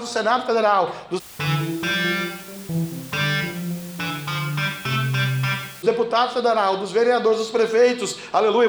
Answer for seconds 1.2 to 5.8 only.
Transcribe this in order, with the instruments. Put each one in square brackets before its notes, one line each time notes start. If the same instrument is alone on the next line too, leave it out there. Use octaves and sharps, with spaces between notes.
[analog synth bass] D3 [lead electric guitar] E3
[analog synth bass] E3
[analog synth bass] F3 [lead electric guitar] G3
[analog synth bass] F3
G3
E3
C3
[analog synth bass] D3 [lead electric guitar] G3
[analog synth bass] F3
F3
[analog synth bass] D3 [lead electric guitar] E3
[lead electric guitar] F3
G3
[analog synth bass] C3 [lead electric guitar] A3
[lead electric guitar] G3
G3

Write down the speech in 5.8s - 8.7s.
deputados federal, dos vereadores, dos prefeitos, aleluia,